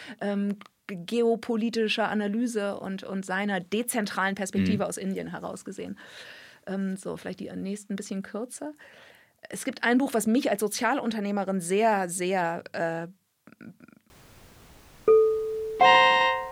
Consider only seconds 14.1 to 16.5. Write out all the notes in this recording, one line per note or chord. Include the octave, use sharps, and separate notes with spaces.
A4
C5 F#5 A#5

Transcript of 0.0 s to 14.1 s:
ähm, geopolitischer Analyse und, und seiner dezentralen Perspektive mhm. aus Indien herausgesehen. Ähm, so, vielleicht die nächsten ein bisschen kürzer. Es gibt ein Buch, was mich als Sozialunternehmerin sehr, sehr äh,